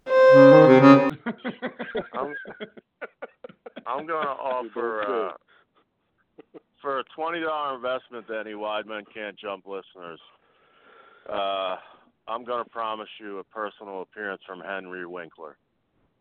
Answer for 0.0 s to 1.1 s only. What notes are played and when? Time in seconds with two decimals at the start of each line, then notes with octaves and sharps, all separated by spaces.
0.10 C5
0.31 C#3
0.52 D#3
0.67 C3
0.80 C#3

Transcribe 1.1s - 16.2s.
I'm I'm gonna offer uh, for a twenty dollar investment to any Wideman Can't Jump listeners. Uh, I'm gonna promise you a personal appearance from Henry Winkler.